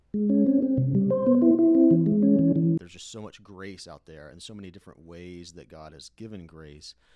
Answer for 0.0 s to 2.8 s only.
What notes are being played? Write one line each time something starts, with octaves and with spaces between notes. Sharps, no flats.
G#3
C#4
C4
C4
C3
G3
C5
B3
E4
E4
C4
E3
G#3
C#4
E3
E3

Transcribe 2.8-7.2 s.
There's just so much grace out there, and so many different ways that God has given grace